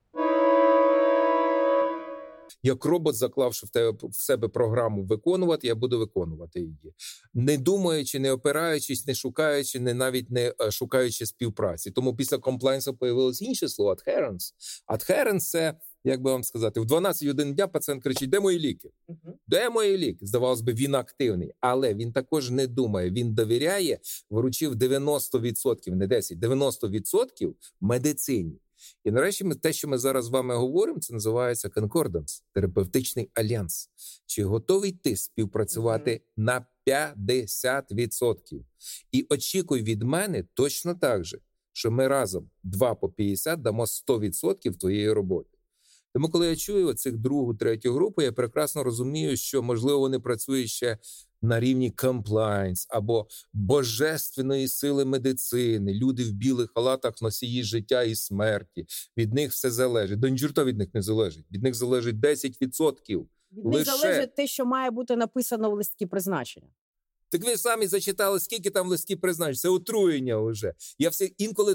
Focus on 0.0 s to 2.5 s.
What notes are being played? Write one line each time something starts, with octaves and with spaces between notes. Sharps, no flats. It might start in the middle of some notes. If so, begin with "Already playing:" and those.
D#4 E4 B4 C#5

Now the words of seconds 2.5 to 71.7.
як робот, заклавши в тебе в себе програму виконувати, я буду виконувати її, не думаючи, не опираючись, не шукаючи, не навіть не е, шукаючи співпраці. Тому після комплайнсу появилось інше слово adherence. Adherence– це як би вам сказати, в 12 годин дня пацієнт кричить: де мої ліки? Де мої ліки? Здавалось би, він активний, але він також не думає. Він довіряє, вручив 90%, не 10, 90% медицині. І нарешті, ми те, що ми зараз з вами говоримо, це називається конкорданс, терапевтичний альянс. Чи готовий ти співпрацювати uh-huh. на 50%? І очікуй від мене точно так же, що ми разом 2 по 50 дамо 100% твоєї роботи. Тому, коли я чую цих другу, третю групу, я прекрасно розумію, що можливо вони працюють ще на рівні комплайнс або божественної сили медицини. Люди в білих халатах носії життя і смерті. Від них все залежить. До нічого від них не залежить. Від них залежить 10%. Від них залежить те, що має бути написано в листці призначення. Так ви самі зачитали, скільки там листків призначень. Це отруєння вже. Я все інколи